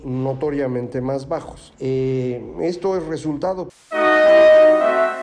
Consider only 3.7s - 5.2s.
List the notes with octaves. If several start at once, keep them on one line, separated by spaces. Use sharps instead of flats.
A3 D#4 F#4 D#5
G3 C4 E4 G4
G3 D#4 F#4
A3 C4 F#4 E5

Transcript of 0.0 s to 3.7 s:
notoriamente más bajos. Eh, esto es resultado